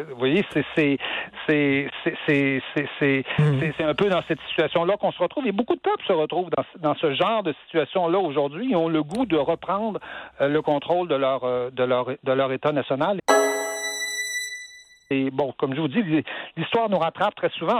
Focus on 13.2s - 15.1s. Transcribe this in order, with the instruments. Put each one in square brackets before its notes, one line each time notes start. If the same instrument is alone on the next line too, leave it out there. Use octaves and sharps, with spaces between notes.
[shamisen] C#4 G#4 E5 [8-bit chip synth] B6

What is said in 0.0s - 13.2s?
Vous voyez, c'est c'est un peu dans cette situation-là qu'on se retrouve. Et beaucoup de peuples se retrouvent dans, dans ce genre de situation-là aujourd'hui. Ils ont le goût de reprendre le contrôle de leur de leur de leur État national.